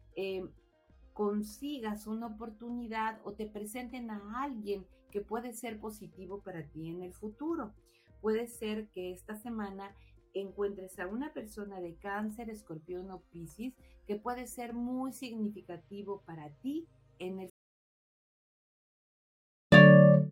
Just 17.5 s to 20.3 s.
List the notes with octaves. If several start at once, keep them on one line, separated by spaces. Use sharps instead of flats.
D3 F#3 A3 C#5 D5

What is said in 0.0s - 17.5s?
eh, consigas una oportunidad o te presenten a alguien que puede ser positivo para ti en el futuro. Puede ser que esta semana encuentres a una persona de cáncer, escorpión o piscis que puede ser muy significativo para ti en el